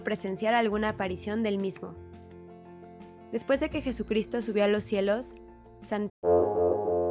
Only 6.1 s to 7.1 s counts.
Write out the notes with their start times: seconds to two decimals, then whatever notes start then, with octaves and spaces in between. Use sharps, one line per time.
6.23 F2
6.39 G#2
6.54 F2
6.69 G#2
6.85 F2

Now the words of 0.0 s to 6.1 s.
presenciar alguna aparición del mismo. Después de que Jesucristo subió a los cielos, San